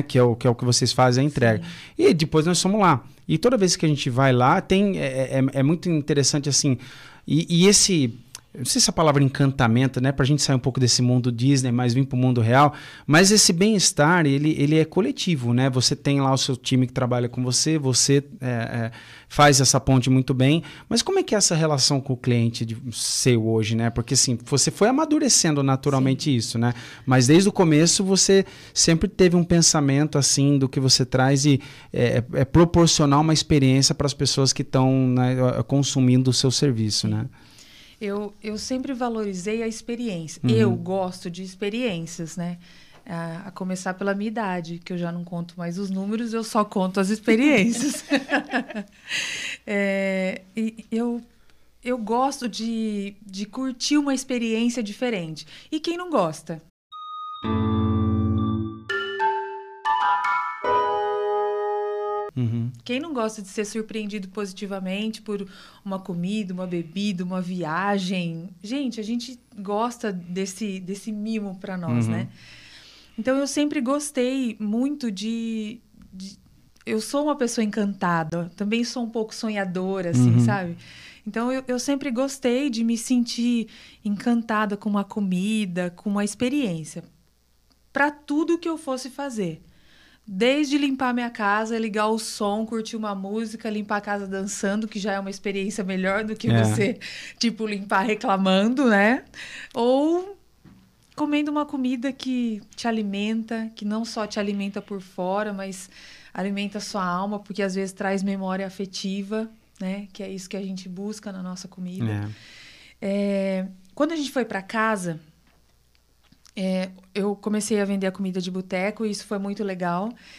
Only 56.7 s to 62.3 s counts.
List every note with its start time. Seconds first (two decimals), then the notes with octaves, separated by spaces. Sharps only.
56.92 D#6
57.44 F#2 A2 D6
58.89 G4 F6 A6 F#7
59.20 A5 G6
59.85 A5 B5 D6 A6 F#7
60.00 G#5 B5 D#6 F6 G6
60.24 B5 D6 E6 F6 A6 C#7
60.64 G#4 B4 D#5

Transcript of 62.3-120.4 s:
Uhum. Quem não gosta de ser surpreendido positivamente por uma comida, uma bebida, uma viagem? Gente, a gente gosta desse, desse mimo para nós, uhum. né? Então eu sempre gostei muito de, de, eu sou uma pessoa encantada, também sou um pouco sonhadora, assim, uhum. sabe? Então eu, eu sempre gostei de me sentir encantada com uma comida, com uma experiência, para tudo que eu fosse fazer. Desde limpar minha casa, ligar o som, curtir uma música, limpar a casa dançando, que já é uma experiência melhor do que é. você, tipo, limpar reclamando, né? Ou comendo uma comida que te alimenta, que não só te alimenta por fora, mas alimenta sua alma, porque às vezes traz memória afetiva, né? Que é isso que a gente busca na nossa comida. É. É, quando a gente foi para casa, é, eu comecei a vender a comida de boteco e isso foi muito legal.